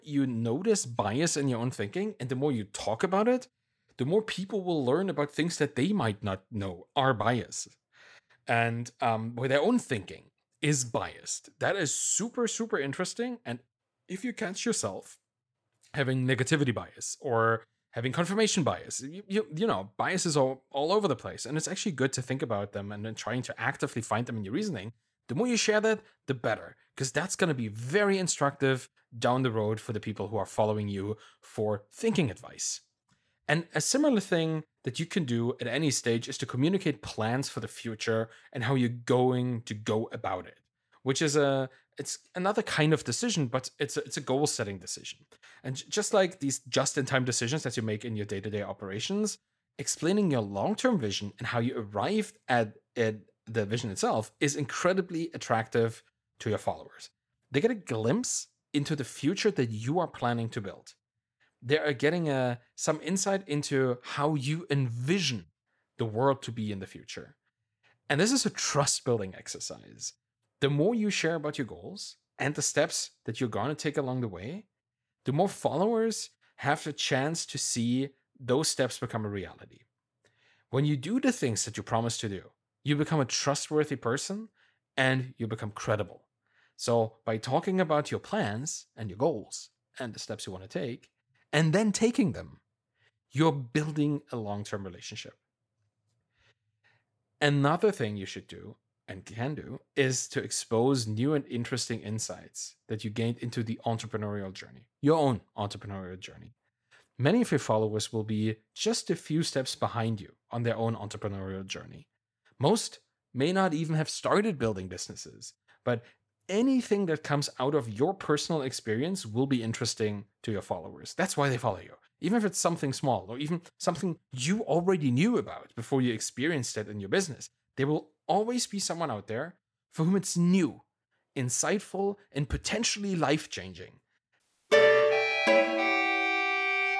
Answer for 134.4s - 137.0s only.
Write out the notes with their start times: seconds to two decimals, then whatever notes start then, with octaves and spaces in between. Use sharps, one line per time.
134.72 B2 G4 A4 D5
135.11 E5 G5 G#5
135.47 E4 C#5
135.77 G4 F#5 G5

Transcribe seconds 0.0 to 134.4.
you notice bias in your own thinking and the more you talk about it, the more people will learn about things that they might not know are bias. And um, with their own thinking is biased. That is super, super interesting. And if you catch yourself having negativity bias or having confirmation bias. You, you, you, know, biases all, all over the place. And it's actually good to think about them and then trying to actively find them in your reasoning. The more you share that, the better, because that's going to be very instructive down the road for the people who are following you for thinking advice. And a similar thing that you can do at any stage is to communicate plans for the future and how you're going to go about it, which is a it's another kind of decision, but it's a, it's a goal setting decision. And just like these just in time decisions that you make in your day to day operations, explaining your long term vision and how you arrived at, at the vision itself is incredibly attractive to your followers. They get a glimpse into the future that you are planning to build. They are getting a, uh, some insight into how you envision the world to be in the future. And this is a trust building exercise the more you share about your goals and the steps that you're going to take along the way, the more followers have the chance to see those steps become a reality. When you do the things that you promise to do, you become a trustworthy person and you become credible. So, by talking about your plans and your goals and the steps you want to take, and then taking them, you're building a long term relationship. Another thing you should do and can do is to expose new and interesting insights that you gained into the entrepreneurial journey, your own entrepreneurial journey. Many of your followers will be just a few steps behind you on their own entrepreneurial journey. Most may not even have started building businesses, but anything that comes out of your personal experience will be interesting to your followers. That's why they follow you. Even if it's something small or even something you already knew about before you experienced it in your business, they will always be someone out there for whom it's new, insightful, and potentially life changing.